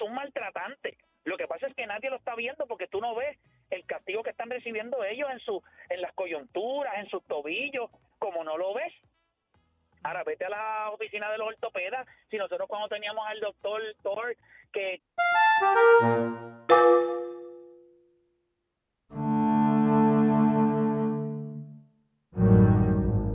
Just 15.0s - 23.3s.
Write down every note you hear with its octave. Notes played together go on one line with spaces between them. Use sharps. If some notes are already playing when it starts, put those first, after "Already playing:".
F5
A5
G4
A#4
A#2
F4 B4 F5 G#5 D6
D3 A3
A1 F#2 A2 D#3 F#3 G3
G#1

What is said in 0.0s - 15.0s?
un maltratante. Lo que pasa es que nadie lo está viendo porque tú no ves el castigo que están recibiendo ellos en su en las coyunturas, en sus tobillos, como no lo ves. Ahora vete a la oficina de los ortopedas. Si nosotros cuando teníamos al doctor Thor que,